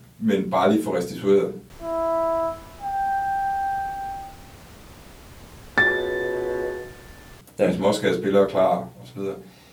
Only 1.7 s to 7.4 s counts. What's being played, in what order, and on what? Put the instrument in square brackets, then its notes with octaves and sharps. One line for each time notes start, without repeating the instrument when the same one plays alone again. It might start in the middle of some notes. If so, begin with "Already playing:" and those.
[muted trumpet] E4
G5
[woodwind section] C#2 B2 [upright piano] A6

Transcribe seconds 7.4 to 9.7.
Ja. hvis man også skal have spillere klar og så videre,